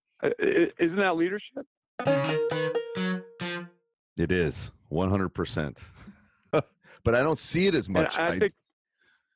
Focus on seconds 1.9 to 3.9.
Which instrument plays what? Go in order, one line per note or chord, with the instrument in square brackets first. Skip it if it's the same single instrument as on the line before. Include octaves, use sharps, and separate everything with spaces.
[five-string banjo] B3
[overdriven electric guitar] D#3 [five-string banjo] C#4
[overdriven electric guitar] C#3
D#3
[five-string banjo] A#4
[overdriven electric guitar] D#3 [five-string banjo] B4
[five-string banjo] A#4
[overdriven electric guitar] F#3
F3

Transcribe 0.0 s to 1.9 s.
uh Isn't that leadership?